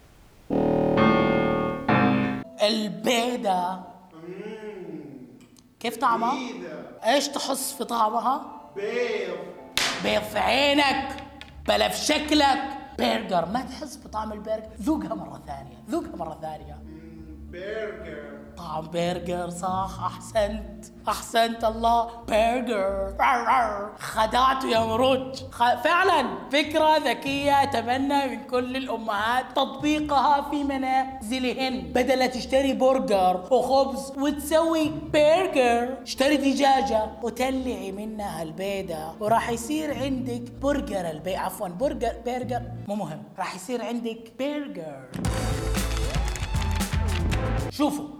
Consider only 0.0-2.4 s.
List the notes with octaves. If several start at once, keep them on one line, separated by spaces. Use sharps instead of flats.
D#1
A2
C2 G#2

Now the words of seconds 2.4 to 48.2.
البيضة. كيف طعمها؟ إيش تحس في طعمها؟ بيض. بيض في عينك بلا في شكلك. برجر ما تحس بطعم البرجر؟ ذوقها مرة ثانية ذوقها مرة ثانية. برجر. طعم برجر صح أحسنت. أحسنت الله. برجر خدعته يا مروج. خ... فعلا. فكرة ذكية. أتمنى من كل الأمهات تطبيقها في منازلهن. بدل تشتري برجر وخبز وتسوي برجر اشتري دجاجة وتطلعي منها البيضة. وراح يصير عندك برجر البي عفوا برجر برجر مو مهم. راح يصير عندك برجر شوفوا